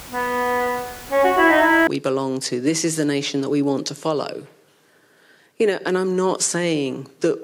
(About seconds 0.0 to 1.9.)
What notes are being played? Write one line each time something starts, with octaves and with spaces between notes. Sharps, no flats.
B3
C#4
F#4
E4
D#4
E4